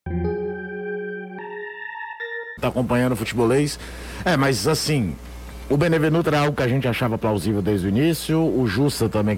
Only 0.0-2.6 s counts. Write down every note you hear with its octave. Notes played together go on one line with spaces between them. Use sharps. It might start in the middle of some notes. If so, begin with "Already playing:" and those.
E2 F3 F#3 G5
G#4
A5 A#5
A#4 A6 A#6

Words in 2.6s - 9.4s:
tá acompanhando o futebolês. É, mas assim, o Benevenuto era algo que a gente achava plausível desde o início, o Justa também